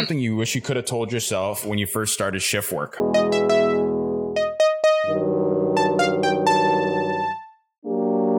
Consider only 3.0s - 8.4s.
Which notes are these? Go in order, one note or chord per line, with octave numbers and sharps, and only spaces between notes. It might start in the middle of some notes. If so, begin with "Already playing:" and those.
Already playing: E2 B2 G#3
D#5
E5
E5
D#5
D#5
D#5
G2 D#3 F#3
A5
F5
G5
A5
F#3 A#3 D4 G4